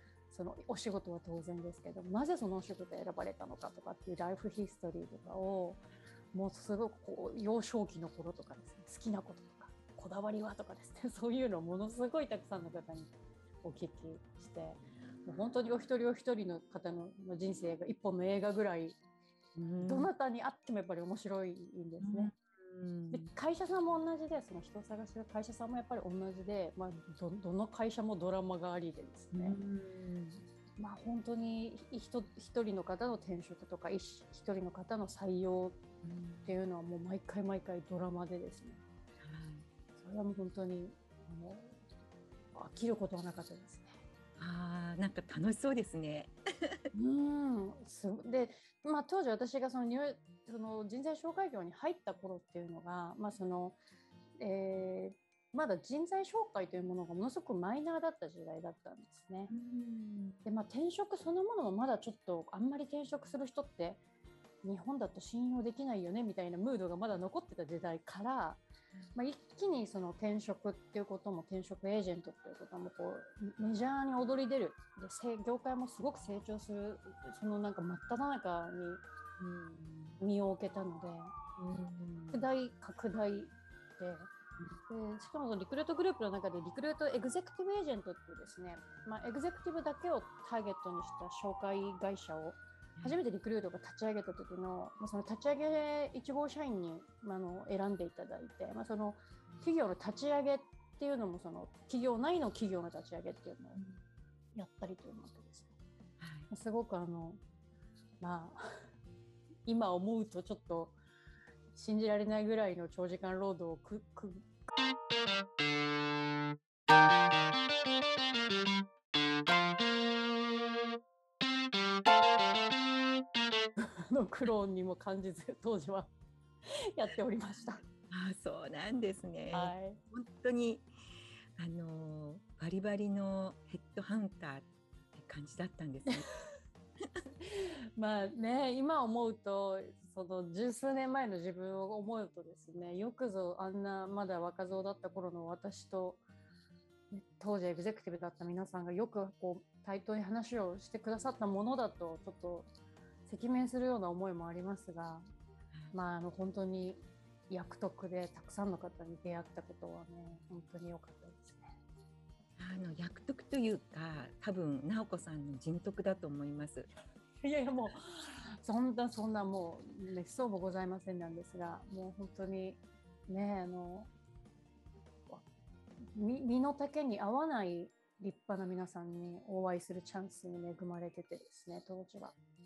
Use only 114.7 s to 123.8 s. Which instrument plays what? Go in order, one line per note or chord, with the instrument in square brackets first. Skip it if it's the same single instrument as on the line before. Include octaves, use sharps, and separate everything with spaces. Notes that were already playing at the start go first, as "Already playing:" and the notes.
Already playing: [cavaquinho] A#4 D#5 A5
[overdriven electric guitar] C4
A#3
G3
D3
[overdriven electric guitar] D#3 [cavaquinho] A#4 D5 G5
[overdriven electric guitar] F3
D#3
C4
D4
C4
D4
C4
A#3
G3
G3
D3
[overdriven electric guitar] F3 [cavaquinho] C5 F5 C6
[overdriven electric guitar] A#3
C4
G3
[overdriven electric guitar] A3 [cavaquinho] C5 F5 A5
[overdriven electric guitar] A#3
G3
A3
C4
A#3
A3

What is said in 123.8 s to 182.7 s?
の苦労にも感じず当時はやっておりました。あそうなんですね。はい、本当にあのバリバリのヘッドハンターって感じだったんですね。まあね今思うとその十数年前の自分を思うとですねよくぞあんなまだ若造だった頃の私と当時エグゼクティブだった皆さんがよくこう対等に話をしてくださったものだとちょっと赤面するような思いもありますが、まあ、あの本当に役得でたくさんの方に出会ったことはね本当に良かったですね。あの役得というか多分直子さんの人徳だと思います。いやいやもうそんなそんなもうめっそうもございませんなんですがもう本当にねあの身の丈に合わない立派な皆さんにお会いするチャンスに恵まれててですね当時は